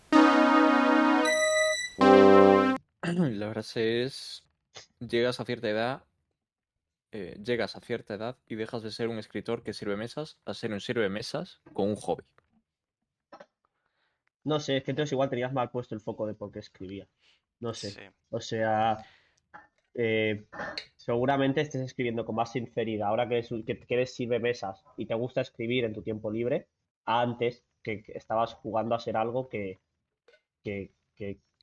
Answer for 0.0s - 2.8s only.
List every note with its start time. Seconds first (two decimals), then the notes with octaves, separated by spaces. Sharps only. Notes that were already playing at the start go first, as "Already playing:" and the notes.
0.13 B3 C#4 D#4
1.25 D#5 B6
2.01 G2 C4 G4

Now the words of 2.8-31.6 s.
la frase es, llegas a cierta edad, eh, llegas a cierta edad y dejas de ser un escritor que sirve mesas a ser un sirve mesas con un hobby. No sé, es que entonces igual tenías mal puesto el foco de por qué escribía. No sé. Sí. O sea, eh, seguramente estés escribiendo con más sinceridad ahora que, eres, que, que eres sirve mesas y te gusta escribir en tu tiempo libre, antes que, que estabas jugando a ser algo que, que, que,